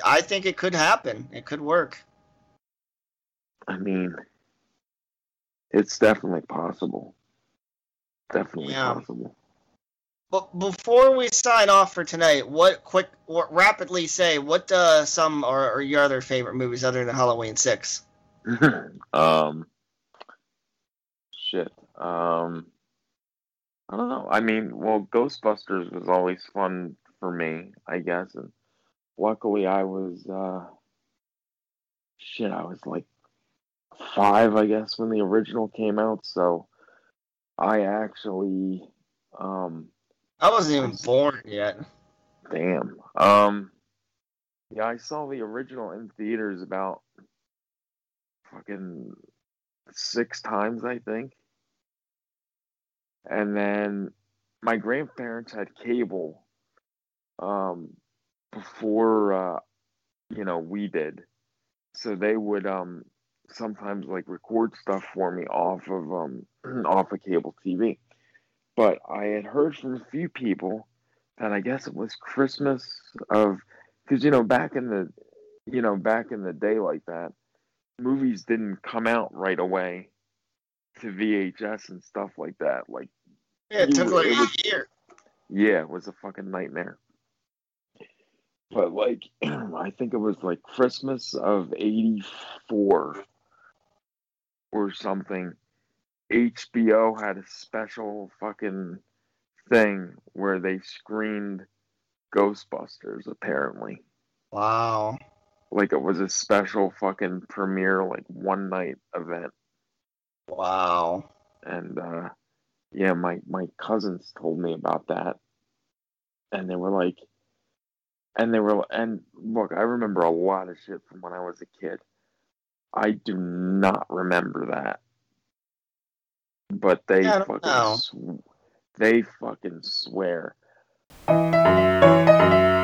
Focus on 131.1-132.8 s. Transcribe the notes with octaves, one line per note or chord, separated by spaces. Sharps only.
E3 D#5
E5
F#2
E5
E3 C#5
D#5
F#2
E5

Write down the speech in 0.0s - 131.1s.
I think it could happen. It could work. I mean, it's definitely possible. Definitely Yeah. possible. But before we sign off for tonight, what quick, what, rapidly say what uh, some are, are your other favorite movies other than Halloween Six? um, shit. Um, I don't know. I mean, well, Ghostbusters was always fun for me, I guess, and luckily I was, uh, shit, I was like five, I guess, when the original came out, so I actually, um, I wasn't even born yet. Damn. Um yeah, I saw the original in theaters about fucking six times, I think. And then my grandparents had cable um before uh you know we did. So they would um sometimes like record stuff for me off of um off of cable TV. But I had heard from a few people that I guess it was Christmas of because you know back in the you know back in the day like that, movies didn't come out right away to VHS and stuff like that. Like Yeah, it took like it a year. yeah, it was a fucking nightmare. But like I think it was like Christmas of '84 or something. HBO had a special fucking thing where they screened Ghostbusters apparently. Wow. Like it was a special fucking premiere like one night event. Wow. And uh yeah, my my cousins told me about that. And they were like and they were and look, I remember a lot of shit from when I was a kid. I do not remember that. But they Yeah, fucking sw- they fucking swear.